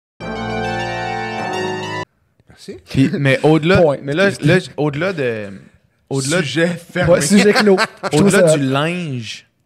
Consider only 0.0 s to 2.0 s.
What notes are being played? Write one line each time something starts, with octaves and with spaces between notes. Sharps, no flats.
A#1 A#2 F3 A3 G5
F#5
G5
A5
A#5
G#2 D#3 F#3 A5
A#5
A#5
B5